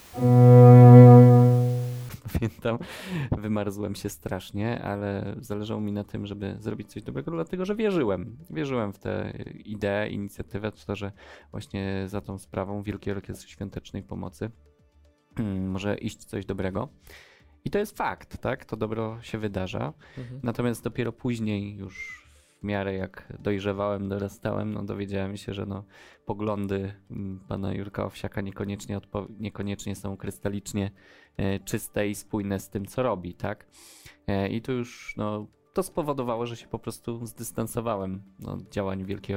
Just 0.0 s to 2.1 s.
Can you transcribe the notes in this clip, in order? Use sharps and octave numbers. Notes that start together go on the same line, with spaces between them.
B2 B3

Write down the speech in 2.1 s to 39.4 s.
pamiętam. Wymarzłem się strasznie, ale zależało mi na tym, żeby zrobić coś dobrego, dlatego że wierzyłem. Wierzyłem w tę ideę, inicjatywę, w to, że właśnie za tą sprawą Wielkiej Orkiestry Świątecznej Pomocy mm, może iść coś dobrego. I to jest fakt, tak? To dobro się wydarza. Mhm. Natomiast dopiero później już w miarę jak dojrzewałem, dorastałem, no dowiedziałem się, że no poglądy mm, pana Jurka Owsiaka niekoniecznie, niekoniecznie są krystalicznie e, czyste i spójne z tym, co robi, tak? E, I tu już, no, to spowodowało, że się po prostu zdystansowałem od działań Wielkiej